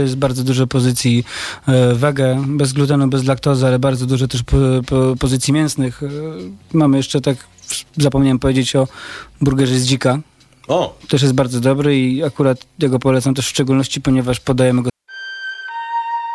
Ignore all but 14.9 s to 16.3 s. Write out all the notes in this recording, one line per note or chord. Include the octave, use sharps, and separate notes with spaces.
G6
A#5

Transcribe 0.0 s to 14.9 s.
Jest bardzo dużo pozycji y, wege, bez glutenu, bez laktozy, ale bardzo dużo też po, po, pozycji mięsnych. Y, Mamy jeszcze tak, zapomniałem powiedzieć o burgerze z dzika. O! Też jest bardzo dobry i akurat ja go polecam też w szczególności, ponieważ podajemy go